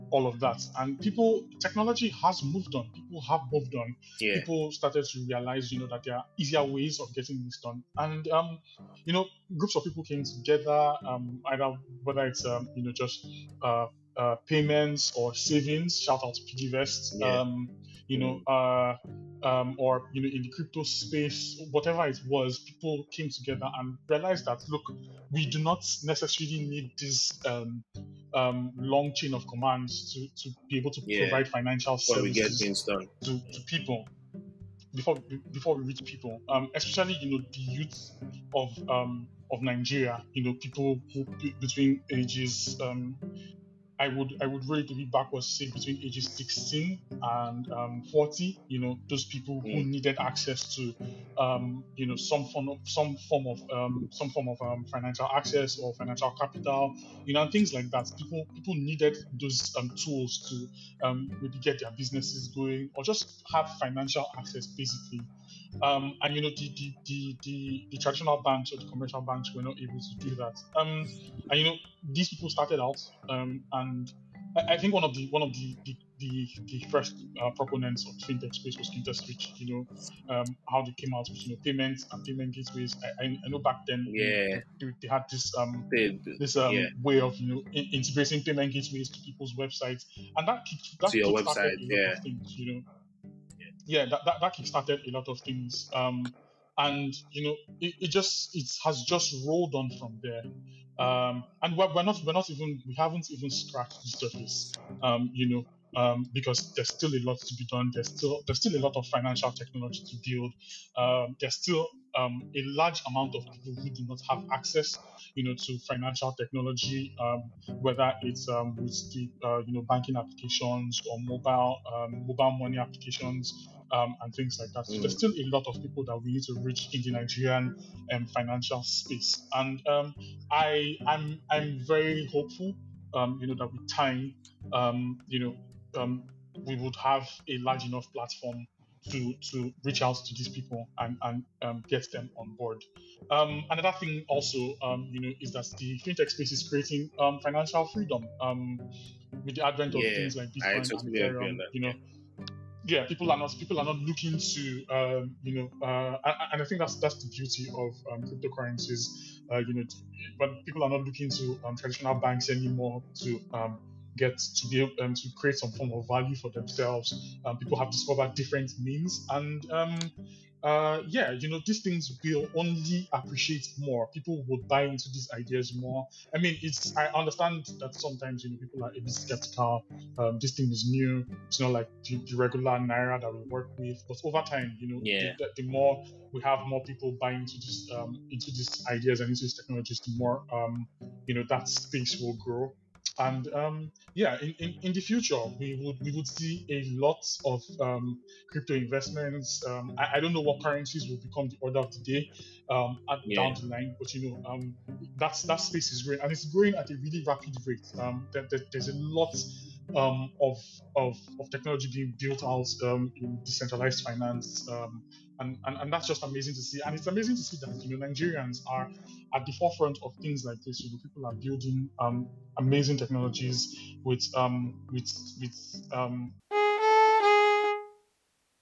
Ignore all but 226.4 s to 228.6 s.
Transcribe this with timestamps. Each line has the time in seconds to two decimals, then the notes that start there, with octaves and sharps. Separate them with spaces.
226.52 G#4
226.80 A4
227.22 G#4